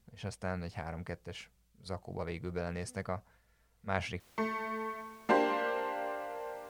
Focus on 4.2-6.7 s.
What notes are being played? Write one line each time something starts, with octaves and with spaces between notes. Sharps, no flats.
A3
A#3 D4 G4 C5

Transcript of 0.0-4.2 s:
és aztán egy 3-2-es zakóba végül belenéztek a második